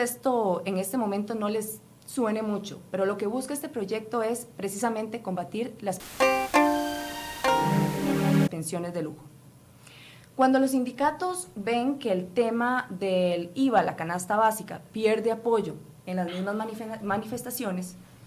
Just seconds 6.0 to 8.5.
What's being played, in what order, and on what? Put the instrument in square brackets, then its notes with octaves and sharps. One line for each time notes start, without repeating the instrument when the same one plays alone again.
[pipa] C4 G4
[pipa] D4 F4 [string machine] G6
[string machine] A#5
[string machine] D3 E3 G3 [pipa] C4 A#4
[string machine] D#3 G3 C#4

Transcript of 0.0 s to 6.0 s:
esto en este momento no les suene mucho, pero lo que busca este proyecto es precisamente combatir las